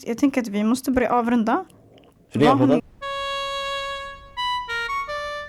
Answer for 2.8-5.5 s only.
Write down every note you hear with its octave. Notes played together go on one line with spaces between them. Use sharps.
C#5
B5
A#4
C#6
D5